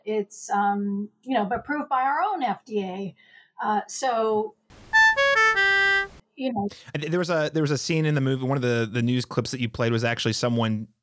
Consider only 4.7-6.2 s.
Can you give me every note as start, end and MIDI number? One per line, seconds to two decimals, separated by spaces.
4.94 5.10 81
5.17 5.35 73
5.36 5.50 69
5.56 6.00 67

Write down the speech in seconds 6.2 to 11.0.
you know, there was a there was a scene in the movie. One of the the news clips that you played was actually someone